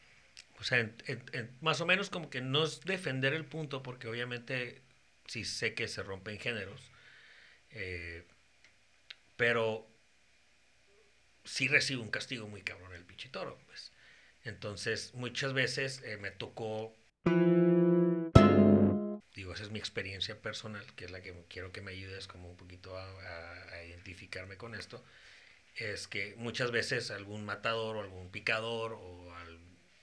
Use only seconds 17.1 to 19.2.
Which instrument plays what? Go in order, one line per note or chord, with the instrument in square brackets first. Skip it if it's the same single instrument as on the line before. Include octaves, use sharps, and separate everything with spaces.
[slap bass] E3 [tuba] F3
[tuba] D2 [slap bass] G2 C4 [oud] G#3 F4 E5